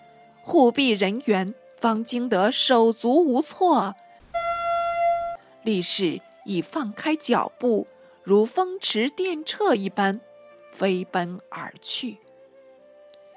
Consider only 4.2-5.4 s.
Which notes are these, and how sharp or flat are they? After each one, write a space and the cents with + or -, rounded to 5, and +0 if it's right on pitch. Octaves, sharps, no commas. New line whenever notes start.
F5 -35